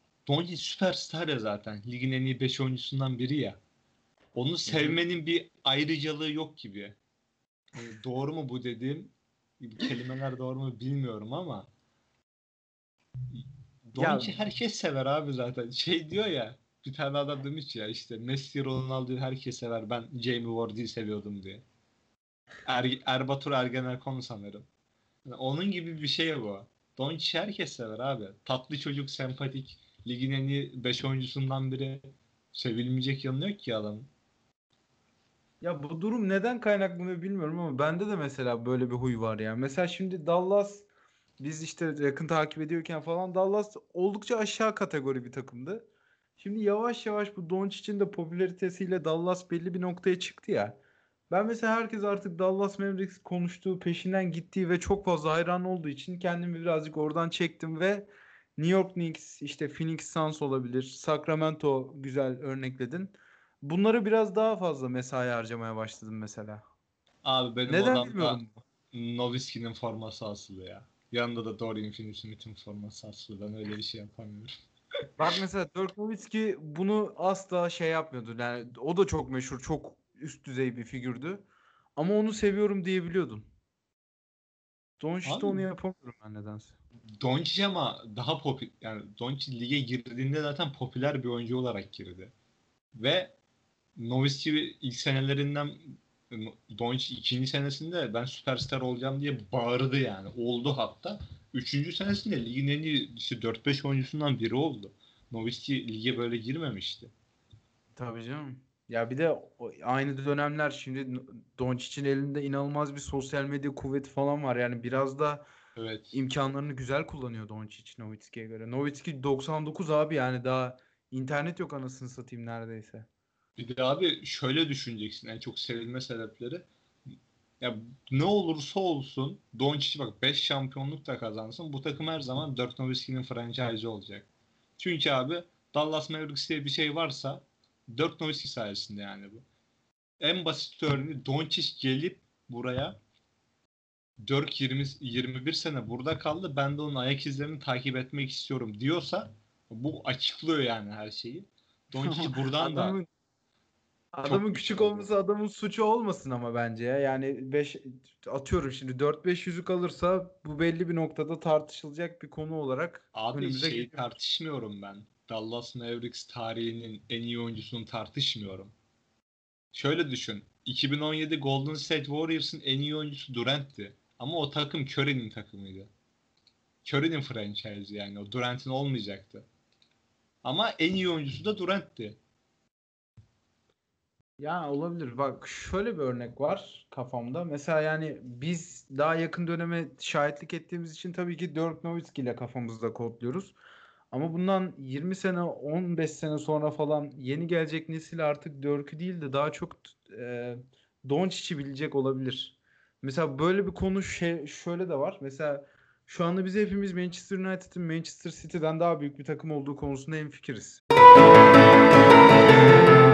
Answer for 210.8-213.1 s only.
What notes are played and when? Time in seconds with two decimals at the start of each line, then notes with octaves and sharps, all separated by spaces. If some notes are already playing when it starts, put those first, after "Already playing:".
210.90 A#4
210.97 A2 B4
211.15 E3 A3 C#4
211.34 A2
211.53 E3 A3 C#4
211.73 A2
211.91 E3 A3 C#4
212.10 A2 A#4
212.29 E3 A3 C#4
212.48 C3 A4
212.68 F3 A3
212.87 C3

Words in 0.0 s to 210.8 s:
Doncic süperstar ya zaten. Ligin en iyi 5 oyuncusundan biri ya. Onu sevmenin bir ayrıcalığı yok gibi. Hani doğru mu bu dediğim? Kelimeler doğru mu bilmiyorum ama Doncic'i herkes sever abi zaten. Şey diyor ya bir tane adam demiş ya işte Messi Ronaldo'yu herkes sever. Ben Jamie Vardy'yi seviyordum diye. Er, Erbatur Ergenerkon sanırım. Yani onun gibi bir şey bu. Doncic herkes sever abi. Tatlı çocuk, sempatik. Ligin en iyi 5 oyuncusundan biri. Sevilmeyecek yanı yok ki adamın. Ya bu durum neden kaynaklanıyor bilmiyorum ama bende de mesela böyle bir huy var ya. Mesela şimdi Dallas biz işte yakın takip ediyorken falan Dallas oldukça aşağı kategori bir takımdı. Şimdi yavaş yavaş bu Doncic'in de popülaritesiyle Dallas belli bir noktaya çıktı ya. Ben mesela herkes artık Dallas Mavericks konuştuğu, peşinden gittiği ve çok fazla hayran olduğu için kendimi birazcık oradan çektim ve New York Knicks, işte Phoenix Suns olabilir, Sacramento güzel örnekledin. Bunları biraz daha fazla mesai harcamaya başladım mesela. Abi benim Neden odamda bilmiyorum. Nowitzki'nin forması asılı ya. Yanında da Dorian Finney-Smith'in forması asılı. Ben öyle bir şey yapamıyorum. Bak mesela Dirk Nowitzki bunu asla şey yapmıyordu. Yani o da çok meşhur, çok üst düzey bir figürdü. Ama onu seviyorum diyebiliyordun. Doncic'te onu yapamıyorum ben nedense. Doncic ama daha popüler yani Doncic lige girdiğinde zaten popüler bir oyuncu olarak girdi. Ve Nowitzki ilk senelerinden Doncic ikinci senesinde ben süperstar olacağım diye bağırdı yani. Oldu hatta. Üçüncü senesinde ligin en iyi işte 4-5 oyuncusundan biri oldu. Nowitzki lige böyle girmemişti. Tabii canım. Ya bir de aynı dönemler şimdi Doncic'in elinde inanılmaz bir sosyal medya kuvveti falan var. Yani biraz da Evet. imkanlarını güzel kullanıyor Doncic Nowitzki'ye göre. Nowitzki 99 abi yani daha İnternet yok anasını satayım neredeyse. Bir de abi şöyle düşüneceksin en çok sevilme sebepleri. Ya ne olursa olsun Doncic bak 5 şampiyonluk da kazansın bu takım her zaman Dirk Nowitzki'nin franchise olacak. Çünkü abi Dallas Mavericks diye bir şey varsa Dirk Nowitzki sayesinde yani bu. En basit örneği Doncic gelip buraya Dirk 20, 21 sene burada kaldı. Ben de onun ayak izlerini takip etmek istiyorum diyorsa bu açıklıyor yani her şeyi. Doncic buradan da Adamın, küçük olması adamın suçu olmasın ama bence ya. Yani 5 atıyorum şimdi 4-5 yüzük alırsa bu belli bir noktada tartışılacak bir konu olarak Abi önümüze şeyi geliyor. tartışmıyorum ben. Dallas Mavericks tarihinin en iyi oyuncusunu tartışmıyorum. Şöyle düşün. 2017 Golden State Warriors'ın en iyi oyuncusu Durant'ti. Ama o takım Curry'nin takımıydı. Curry'nin franchise yani. O Durant'in olmayacaktı. Ama en iyi oyuncusu da Durant'ti. Ya olabilir. Bak şöyle bir örnek var kafamda. Mesela yani biz daha yakın döneme şahitlik ettiğimiz için tabii ki Dirk Nowitzki ile kafamızda kodluyoruz. Ama bundan 20 sene, 15 sene sonra falan yeni gelecek nesil artık Dirk'ü değil de daha çok e, Doncic'i bilecek olabilir. Mesela böyle bir konu şey, şöyle de var. Mesela şu anda biz hepimiz Manchester United'ın Manchester City'den daha büyük bir takım olduğu konusunda hemfikiriz